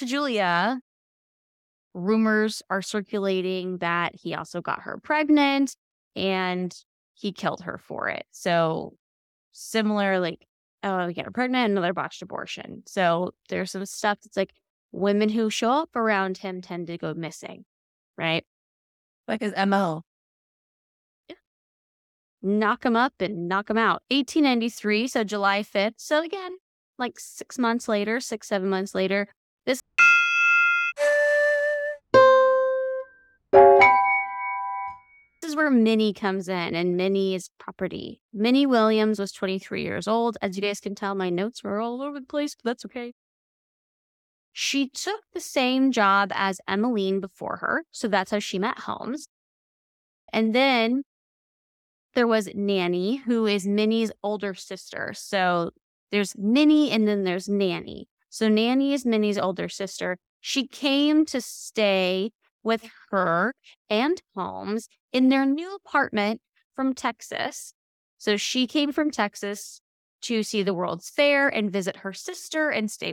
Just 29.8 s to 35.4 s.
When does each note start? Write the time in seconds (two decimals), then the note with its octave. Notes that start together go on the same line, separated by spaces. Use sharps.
29.98 F6 C7 D#7 E7
30.98 D5
32.14 C5
33.53 G4 C#5 F5 G#5
33.79 G5 B5 C#7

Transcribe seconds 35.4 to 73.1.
is where Minnie comes in and Minnie is property. Minnie Williams was 23 years old. As you guys can tell, my notes were all over the place, but that's okay. She took the same job as Emmeline before her. So that's how she met Holmes. And then there was Nanny, who is Minnie's older sister. So there's Minnie and then there's Nanny. So Nanny is Minnie's older sister. She came to stay with her and Holmes in their new apartment from Texas. So she came from Texas to see the World's Fair and visit her sister and stay